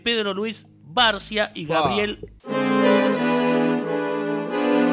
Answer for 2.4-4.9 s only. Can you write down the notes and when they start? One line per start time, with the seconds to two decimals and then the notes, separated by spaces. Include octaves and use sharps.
2.48 D3 G#3 C4
2.81 B4 D5
3.15 E3 B3 D4 G#4 B4
3.82 E3 A3 D4 G#4 B4
4.49 F3 B3 D4 G#4 B4